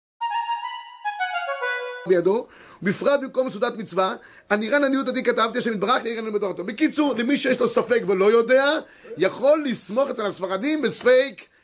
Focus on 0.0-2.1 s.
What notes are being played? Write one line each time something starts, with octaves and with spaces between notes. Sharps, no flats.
A#5
G#5
A#5
A#5
B5
G#5
F#5
F5
C#5
B4